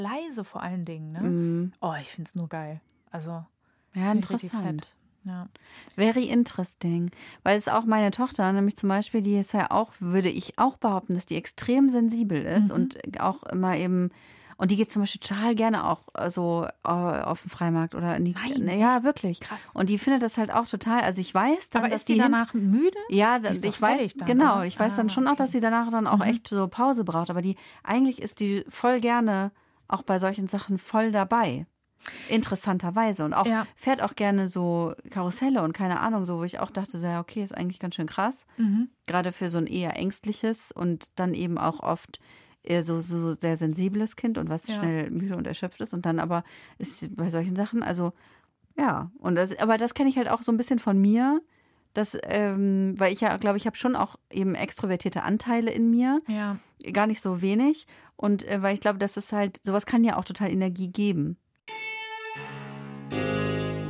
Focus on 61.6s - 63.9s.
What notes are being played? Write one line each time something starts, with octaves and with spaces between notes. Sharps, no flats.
A4
C#2
G#1 G#3 G4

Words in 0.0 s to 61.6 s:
leise vor allen Dingen. Ne? Mhm. Oh, ich finde es nur geil. Also, ja, interessant. Ja. Very interesting. Weil es auch meine Tochter, nämlich zum Beispiel, die ist ja auch, würde ich auch behaupten, dass die extrem sensibel ist mhm. und auch immer eben und die geht zum Beispiel total gerne auch äh, so äh, auf dem Freimarkt oder in die. Nein, ja, wirklich. Krass. Und die findet das halt auch total. Also ich weiß dann, Aber dass ist die, die danach müde? Ja, ich weiß dann, genau. Oder? Ich weiß dann ah, schon okay. auch, dass sie danach dann auch mhm. echt so Pause braucht. Aber die eigentlich ist die voll gerne auch bei solchen Sachen voll dabei. Interessanterweise. Und auch ja. fährt auch gerne so Karusselle und keine Ahnung, so, wo ich auch dachte, so, ja, okay, ist eigentlich ganz schön krass. Mhm. Gerade für so ein eher ängstliches und dann eben auch oft eher so, so sehr sensibles Kind und was ja. schnell müde und erschöpft ist. Und dann aber ist bei solchen Sachen, also ja, und das, aber das kenne ich halt auch so ein bisschen von mir. Das, ähm, weil ich ja, glaube ich, habe schon auch eben extrovertierte Anteile in mir. Ja. Gar nicht so wenig. Und äh, weil ich glaube, das ist halt, sowas kann ja auch total Energie geben